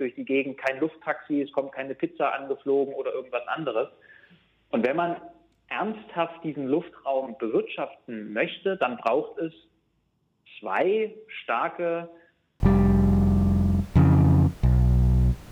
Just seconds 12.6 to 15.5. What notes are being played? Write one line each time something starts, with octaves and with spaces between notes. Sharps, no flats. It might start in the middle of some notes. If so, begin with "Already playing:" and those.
F1 G3
F2 C#3 E3
B1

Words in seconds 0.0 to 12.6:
durch die Gegend. Kein Lufttaxi, es kommt keine Pizza angeflogen oder irgendwas anderes. Und wenn man ernsthaft diesen Luftraum bewirtschaften möchte, dann braucht es zwei starke